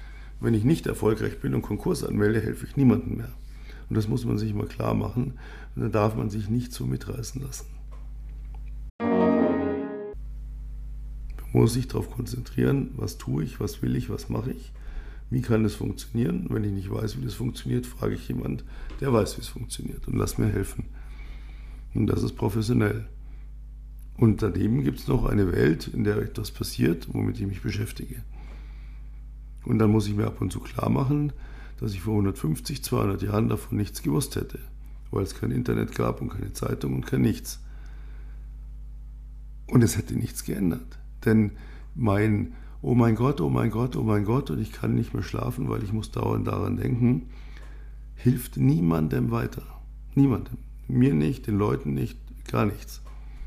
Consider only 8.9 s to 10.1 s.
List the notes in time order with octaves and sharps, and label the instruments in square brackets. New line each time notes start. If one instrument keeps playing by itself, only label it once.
[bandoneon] G2 [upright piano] A#3
[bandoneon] F#2
[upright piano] D#4
[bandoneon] F2
[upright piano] C#3
G#3
G#3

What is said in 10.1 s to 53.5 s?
Man muss sich darauf konzentrieren, was tue ich, was will ich, was mache ich, wie kann das funktionieren. Und wenn ich nicht weiß, wie das funktioniert, frage ich jemand, der weiß, wie es funktioniert und lass mir helfen. Und das ist professionell. Und daneben gibt es noch eine Welt, in der etwas passiert, womit ich mich beschäftige. Und dann muss ich mir ab und zu klar machen, dass ich vor 150, 200 Jahren davon nichts gewusst hätte, weil es kein Internet gab und keine Zeitung und kein nichts. Und es hätte nichts geändert. Denn mein, oh mein Gott, oh mein Gott, oh mein Gott, und ich kann nicht mehr schlafen, weil ich muss dauernd daran denken, hilft niemandem weiter. Niemandem. Mir nicht, den Leuten nicht, gar nichts.